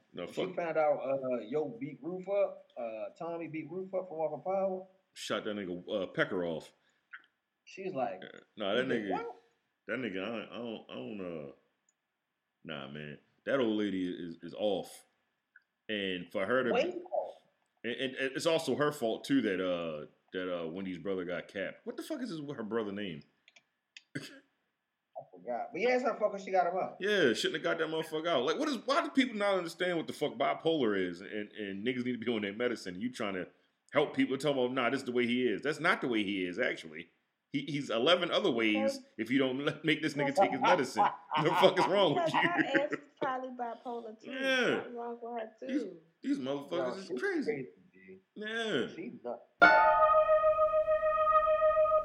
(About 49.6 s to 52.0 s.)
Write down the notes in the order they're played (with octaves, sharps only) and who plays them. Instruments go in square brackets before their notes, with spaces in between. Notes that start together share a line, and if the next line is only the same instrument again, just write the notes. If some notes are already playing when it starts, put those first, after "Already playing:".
[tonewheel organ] D#5 [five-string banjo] F5 F#5 A5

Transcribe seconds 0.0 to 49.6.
No, When she fuck. found out uh yo beat Ruth up, uh Tommy beat Ruth up from off of power. Shot that nigga uh, Pecker off. She's like, No, that nigga. What? That nigga, I, I don't, I don't, uh, nah, man, that old lady is is off, and for her to, wait. and, and it's also her fault too that uh that uh Wendy's brother got capped. What the fuck is his, her brother name? I forgot. But yeah, it's her fucker. She got him out. Yeah, shouldn't have got that motherfucker out. Like, what is? Why do people not understand what the fuck bipolar is? And and niggas need to be on their medicine. You trying to help people tell them, nah, this is the way he is. That's not the way he is. Actually, he, he's eleven other ways. If you don't let, make this nigga take his medicine, what the fuck is wrong with Because her you? ass is probably bipolar too. Yeah. Something wrong with her too. These No, motherfuckers she's is crazy. G. Yeah, She's nuts.